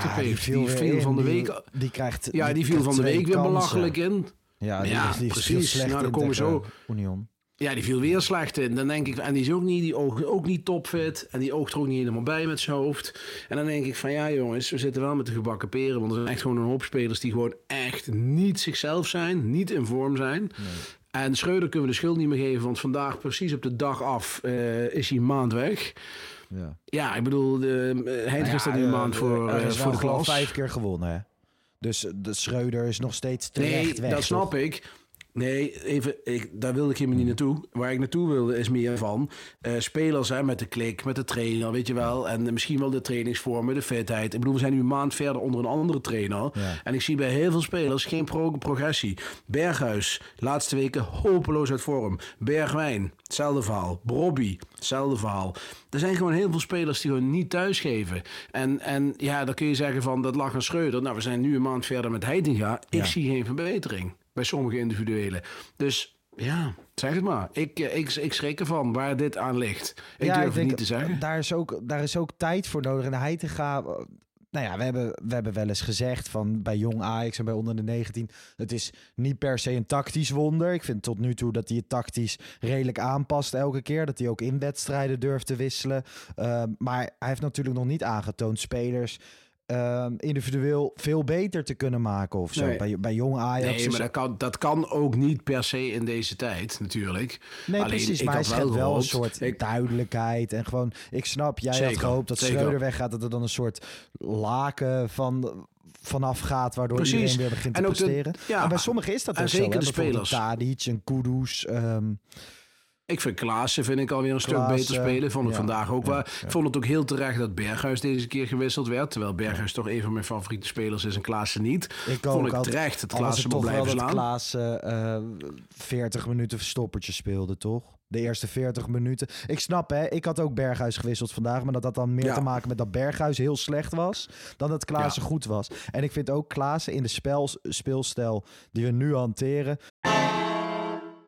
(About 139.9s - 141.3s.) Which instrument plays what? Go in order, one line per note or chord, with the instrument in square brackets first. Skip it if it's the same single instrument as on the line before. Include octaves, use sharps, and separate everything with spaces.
[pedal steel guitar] D3 C4 A5 [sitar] F3 G#3 A3
[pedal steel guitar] E4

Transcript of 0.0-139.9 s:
op heeft. Die viel van de week... Die krijgt... Ja, die viel van de week weer belachelijk in. Ja, die, Ja, die is precies. Nou, dan komen zo- Union. Ja, die viel weer slecht in. Dan denk ik, en die is ook niet, die oog ook niet topfit. En die oogt er ook niet helemaal bij met zijn hoofd. En dan denk ik van ja jongens, we zitten wel met de gebakken peren. Want er zijn echt gewoon een hoop spelers die gewoon echt niet zichzelf zijn. Niet in vorm zijn. En Schreuder kunnen we de schuld niet meer geven. Want vandaag, precies op de dag af, eh, is hij een maand weg. Ja. Ja, ik bedoel, uh, Heitinga staat nu een eh, maand voor, er eh, voor de klas. vijf keer gewonnen, hè? Dus de Schreuder is nog steeds terecht Nee, weg. dat snap toch? ik. Nee, even, ik, daar wilde ik helemaal niet naartoe. Waar ik naartoe wilde is meer van eh, spelers hè, met de klik, met de trainer, weet je wel. En misschien wel de trainingsvormen, de fitheid. Ik bedoel, we zijn nu een maand verder onder een andere trainer. Ja. En ik zie bij heel veel spelers geen pro- progressie. Berghuis, laatste weken hopeloos uit vorm. Bergwijn, hetzelfde verhaal. Brobby, hetzelfde verhaal. Er zijn gewoon heel veel spelers die gewoon niet thuisgeven. En, en ja, dan kun je zeggen van dat lag aan Schreuder. Nou, we zijn nu een maand verder met Heitinga. Ik Ja. zie geen verbetering bij sommige individuelen. Dus ja, zeg het maar. Ik, eh, ik, ik schrik ervan waar dit aan ligt. Ik ja, durf ik het denk, niet te zeggen. Daar is, ook, daar is ook tijd voor nodig. En hij te gaan. Nou ja, we hebben, we hebben wel eens gezegd van bij jong Ajax en bij onder de 19. Het is niet per se een tactisch wonder. Ik vind tot nu toe dat hij het tactisch redelijk aanpast elke keer. Dat hij ook in wedstrijden durft te wisselen. Uh, maar hij heeft natuurlijk nog niet aangetoond spelers. Uh, individueel veel beter te kunnen maken of zo. Nee. Bij, bij jong Ajax. Nee, maar dat kan, dat kan ook niet per se in deze tijd, natuurlijk. Nee, Alleen, precies. ik Maar hij schept wel een soort ik- duidelijkheid. En gewoon, ik snap, jij had gehoopt dat zeker. Schreuder weggaat. Dat er dan een soort laken van, vanaf gaat. Waardoor Precies. iedereen weer begint te En ook de- presteren. ja, en bij sommigen is dat en ook zeker zo. de spelers. Tadic en Kudus. ehm, Ik vind Klaassen vind ik alweer een stuk beter spelen. Vond ik ja, vandaag ook ja, wel. Ik vond het ook heel terecht dat Berghuis deze keer gewisseld werd. Terwijl Berghuis toch een van mijn favoriete spelers is en Klaassen niet. ik vond ook ik altijd- terecht dat Klaassen het moet blijven dat slaan. Klaassen eh 40 minuten verstoppertje speelde, toch? De eerste 40 minuten. Ik snap, hè. Ik had ook Berghuis gewisseld vandaag. Maar dat had dan meer Ja. te maken met dat Berghuis heel slecht was. Dan dat Klaassen Ja. goed was. En ik vind ook Klaassen in de spel, speelstijl die we nu hanteren...